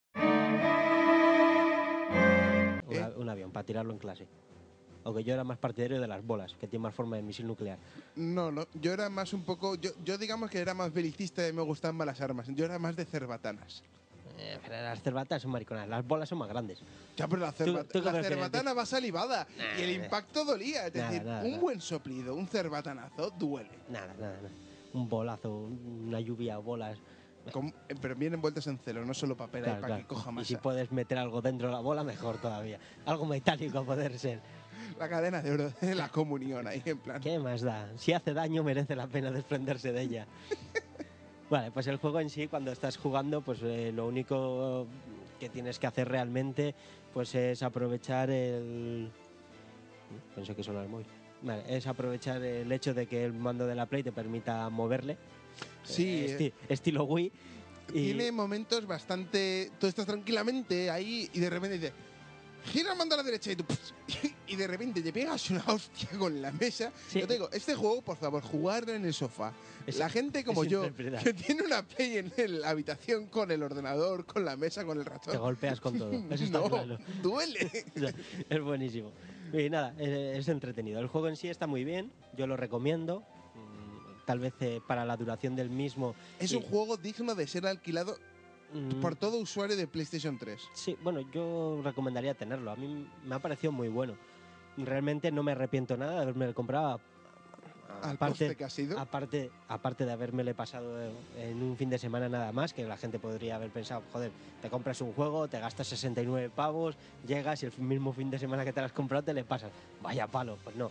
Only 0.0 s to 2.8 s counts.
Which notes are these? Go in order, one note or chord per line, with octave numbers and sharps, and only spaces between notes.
D3 A3 D#4 D5
D4 E4 D#5
F#2 G#3 C#4 C5 D5